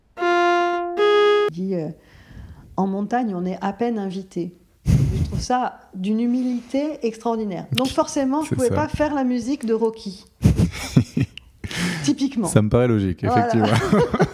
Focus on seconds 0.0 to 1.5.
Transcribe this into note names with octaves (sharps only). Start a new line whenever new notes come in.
F4
G#4